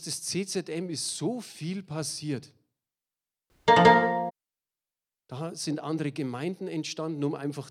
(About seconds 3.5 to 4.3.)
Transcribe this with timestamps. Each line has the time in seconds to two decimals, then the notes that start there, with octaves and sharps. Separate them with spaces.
3.68 A#3
3.76 F3
3.85 A#3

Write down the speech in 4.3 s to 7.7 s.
Da sind andere Gemeinden entstanden, um einfach